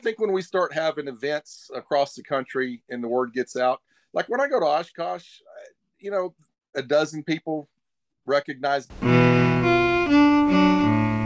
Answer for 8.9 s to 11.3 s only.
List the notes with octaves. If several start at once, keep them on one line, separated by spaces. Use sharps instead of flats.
B2 E3
F4
D4
F#3 D4
A2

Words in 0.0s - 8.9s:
think when we start having events across the country and the word gets out, like when I go to Oshkosh, you know, a dozen people recognized